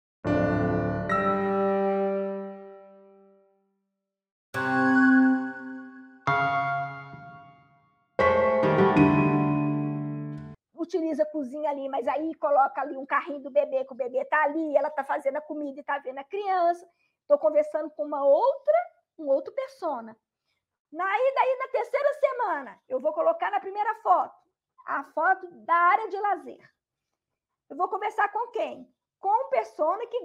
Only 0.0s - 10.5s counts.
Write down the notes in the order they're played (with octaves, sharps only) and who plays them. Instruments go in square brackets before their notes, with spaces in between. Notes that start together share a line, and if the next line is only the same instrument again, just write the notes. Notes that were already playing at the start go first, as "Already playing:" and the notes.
[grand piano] D1 D4 [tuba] F2
[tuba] G3 [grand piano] E6 A#6
[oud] C3 [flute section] C#6 F#6 G#6
[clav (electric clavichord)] C#3 [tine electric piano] F5 [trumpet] C#6
[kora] G#3 A3 [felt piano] C5 C#6 B6
[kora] D#3 G3 C#5
G3 A3 F#4
[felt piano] D3 D#7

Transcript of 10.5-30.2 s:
utiliza a cozinha ali, mas aí coloca ali um carrinho do bebê, que o bebê está ali, ela está fazendo a comida e está vendo a criança. Estou conversando com uma outra, um outro persona. Aí, daí, na terceira semana, eu vou colocar na primeira foto a foto da área de lazer. Eu vou conversar com quem? com pessoa que